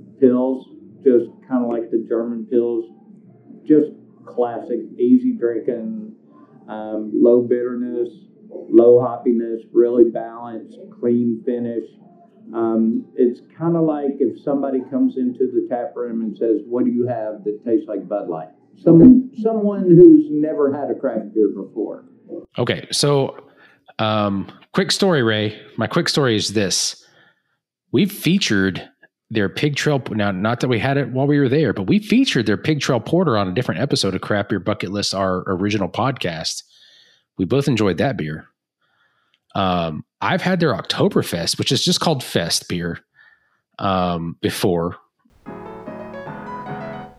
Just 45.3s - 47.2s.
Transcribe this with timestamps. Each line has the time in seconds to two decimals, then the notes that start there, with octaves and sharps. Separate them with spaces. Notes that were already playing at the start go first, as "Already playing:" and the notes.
45.46 A1 A2 F#3 G#4
45.66 A4
45.86 A1 A2 F#3 D#5
46.00 D#5
46.14 C#5
46.26 F#1 E2 C#3 G#3 A5
46.46 B5
46.66 F#1 E2 C#3 G#3 F#5
46.80 E5
46.93 F#5